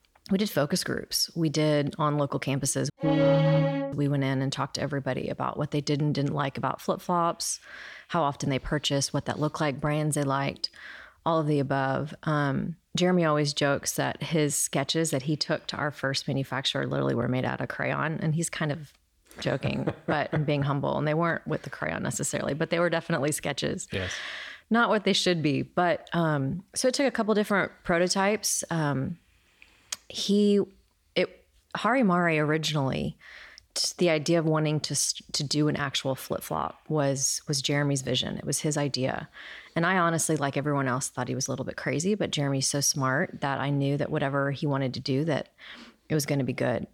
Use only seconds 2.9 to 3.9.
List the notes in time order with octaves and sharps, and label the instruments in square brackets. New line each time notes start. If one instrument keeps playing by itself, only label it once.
[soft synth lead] D#3 [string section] C#4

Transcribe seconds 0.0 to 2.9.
We did focus groups. We did on local campuses.